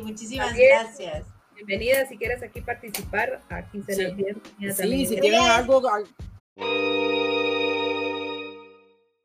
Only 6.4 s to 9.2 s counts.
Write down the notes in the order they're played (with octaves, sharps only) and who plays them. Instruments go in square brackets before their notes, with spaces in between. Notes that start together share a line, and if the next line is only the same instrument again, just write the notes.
[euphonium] G2 [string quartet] A#4 D#6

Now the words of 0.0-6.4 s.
muchísimas gracias. Bienvenida, si quieres aquí participar, aquí se sí. les Sí, si tienen algo,